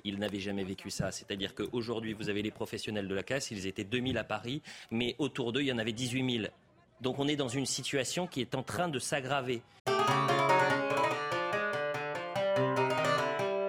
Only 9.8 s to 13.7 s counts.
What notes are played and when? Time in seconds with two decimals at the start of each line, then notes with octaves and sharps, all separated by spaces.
9.87 A3 G4
9.99 G#4
10.07 C#3 G4
10.28 C#3 F4
10.39 E4
10.49 F#3 D#4
10.59 D4
10.70 G#3 C#4
10.90 D3
10.97 E4
11.03 D#4
11.11 D3 D4
11.32 F3
11.53 G#3
11.73 D3
11.94 D3
12.15 F3
12.36 G3
12.56 C3
12.76 C3 D#4
12.90 D#4
12.98 D#3
13.05 D4
13.18 D3 E4
13.39 G3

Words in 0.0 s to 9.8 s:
Il n'avait jamais vécu ça. C'est-à-dire qu'aujourd'hui, vous avez les professionnels de la casse. Ils étaient 2000 à Paris, mais autour d'eux, il y en avait 18 000. Donc on est dans une situation qui est en train de s'aggraver.